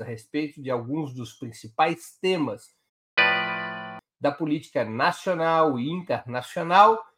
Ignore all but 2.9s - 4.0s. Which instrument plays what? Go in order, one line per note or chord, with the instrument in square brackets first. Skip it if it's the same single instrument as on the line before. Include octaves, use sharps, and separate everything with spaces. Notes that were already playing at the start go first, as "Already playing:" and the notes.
[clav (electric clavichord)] A2 F3 B4 D5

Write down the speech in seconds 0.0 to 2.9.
a respeito de alguns dos principais temas